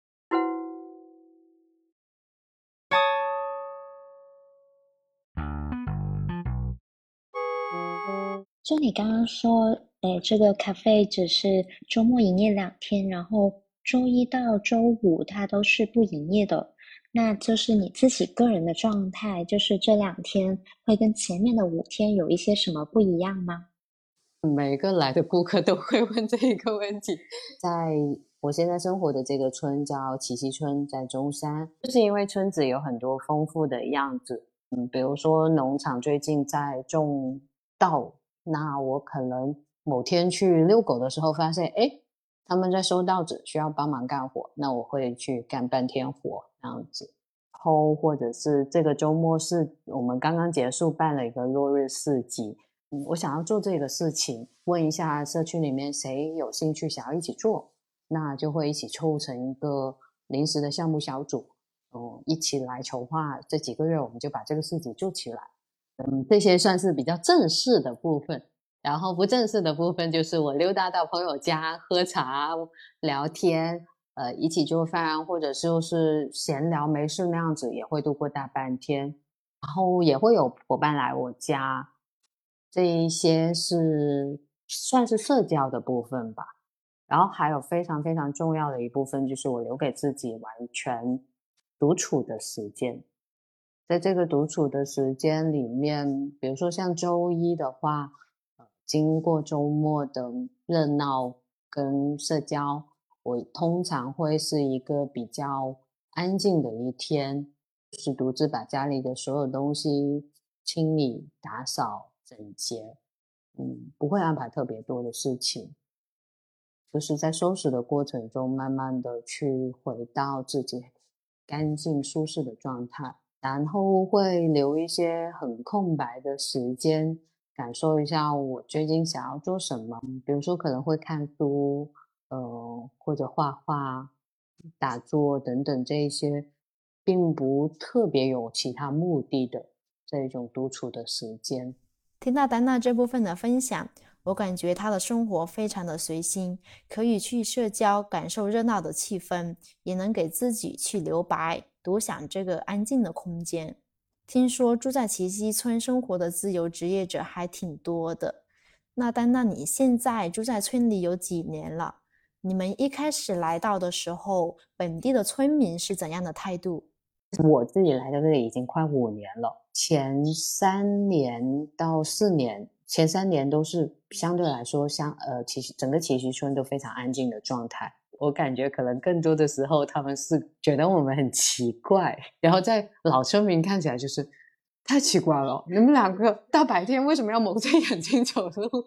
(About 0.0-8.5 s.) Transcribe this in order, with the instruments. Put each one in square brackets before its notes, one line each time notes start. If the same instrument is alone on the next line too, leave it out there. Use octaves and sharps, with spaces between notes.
[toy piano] E4 F#4 B4 C5 F#5
[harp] C#5 A5 D#6
[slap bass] D2
B3
G1
F3
B1
[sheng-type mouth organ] G#4 C#6 [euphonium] B4
[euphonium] F3
G3